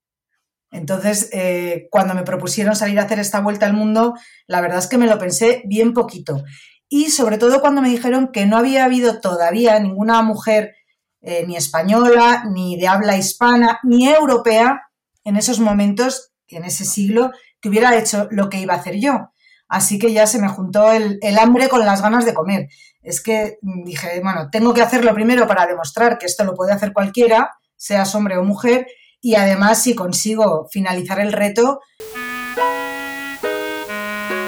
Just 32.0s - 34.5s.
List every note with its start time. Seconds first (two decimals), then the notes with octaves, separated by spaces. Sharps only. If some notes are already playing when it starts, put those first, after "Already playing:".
Already playing: A4
32.14 B3
32.56 C#4 B4 E5 B5
33.43 D#4 G#4 B4 D#5
33.88 G#3
34.30 F#4 C#5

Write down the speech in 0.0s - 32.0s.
Entonces, eh, cuando me propusieron salir a hacer esta vuelta al mundo, la verdad es que me lo pensé bien poquito. Y sobre todo cuando me dijeron que no había habido todavía ninguna mujer, eh, ni española, ni de habla hispana, ni europea, en esos momentos, en ese siglo, que hubiera hecho lo que iba a hacer yo. Así que ya se me juntó el, el hambre con las ganas de comer. Es que dije, bueno, tengo que hacerlo primero para demostrar que esto lo puede hacer cualquiera, seas hombre o mujer, y además, si consigo finalizar el reto,